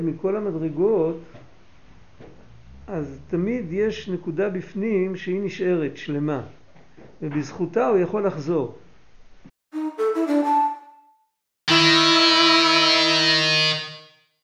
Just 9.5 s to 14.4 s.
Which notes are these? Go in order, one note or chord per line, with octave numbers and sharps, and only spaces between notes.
D#4
A4
E4
D4
A5
D#3 E4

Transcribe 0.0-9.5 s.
מכל המדרגות, אז תמיד יש נקודה בפנים שהיא נשארת שלמה, ובזכותה הוא יכול לחזור.